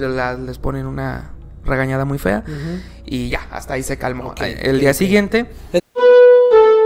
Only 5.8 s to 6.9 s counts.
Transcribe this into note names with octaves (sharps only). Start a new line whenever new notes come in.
B4
A4